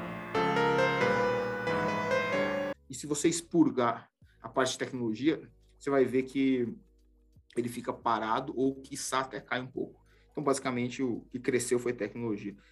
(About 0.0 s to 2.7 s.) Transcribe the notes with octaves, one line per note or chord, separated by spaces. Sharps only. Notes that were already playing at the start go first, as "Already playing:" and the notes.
Already playing: A#1 A2 F3
C#2 C#3 F3 A4
A#4
C5
B1 A#2 G3 B4
A#1 G#2 E3 B4
B4
C5
D2 D3 G3 C#5